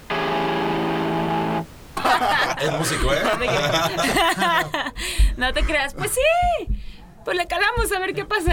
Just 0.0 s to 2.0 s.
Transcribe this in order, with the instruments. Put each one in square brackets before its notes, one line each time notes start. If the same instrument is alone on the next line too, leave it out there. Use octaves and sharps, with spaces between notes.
[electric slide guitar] A2 E3 C#4 G4 G#4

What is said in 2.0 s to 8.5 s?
Es músico, ¿eh? No te creas. No te creas. Pues sí. Pues le calamos a ver qué pasa.